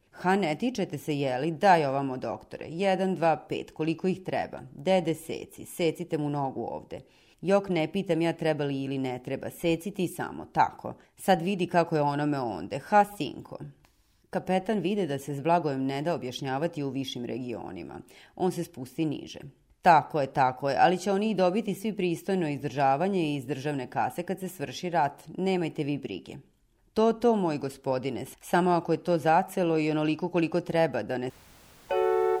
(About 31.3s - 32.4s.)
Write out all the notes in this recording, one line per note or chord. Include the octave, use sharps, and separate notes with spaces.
F#4 A4 C#5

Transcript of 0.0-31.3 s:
Ha, ne tičete se, jeli? Daj ovamo, doktore. Jedan, dva, pet, koliko ih treba? Dede, seci, secite mu nogu ovde. Jok, ne pitam ja treba li ili ne treba, seci ti samo, tako. Sad vidi kako je onome onde. Ha, sinko. Kapetan vide da se s Blagojem ne da objašnjavati u višim regionima. On se spusti niže. Tako je, tako je, ali će oni i dobiti svi pristojno izdržavanje iz državne kase kad se svrši rat. Nemajte vi brige. To, to, moj gospodine, samo ako je to zacelo i onoliko koliko treba, da ne